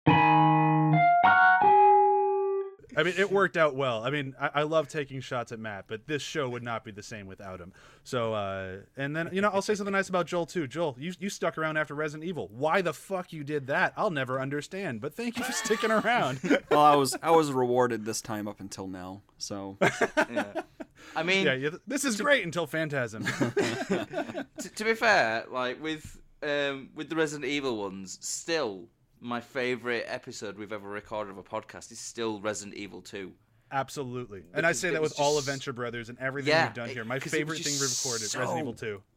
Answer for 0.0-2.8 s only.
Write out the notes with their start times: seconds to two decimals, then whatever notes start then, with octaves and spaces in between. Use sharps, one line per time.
0.07 D#3 G#5 B5
0.93 F5
1.24 F#5 A#5 C#6 F6 F#6
1.62 G4 G#5